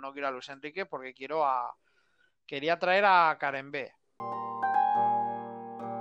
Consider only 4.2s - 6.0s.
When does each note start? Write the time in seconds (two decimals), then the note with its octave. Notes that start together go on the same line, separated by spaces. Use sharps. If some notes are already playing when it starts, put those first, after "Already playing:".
Already playing: A#2 G3 C6
4.32 A#5
4.62 G5
4.74 G#5
4.95 A#2 G3
5.79 A#2 G3